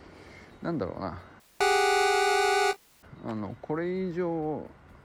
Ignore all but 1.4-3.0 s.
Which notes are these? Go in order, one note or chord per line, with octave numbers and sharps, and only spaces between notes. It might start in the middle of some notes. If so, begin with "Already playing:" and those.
G4 G#4 F#5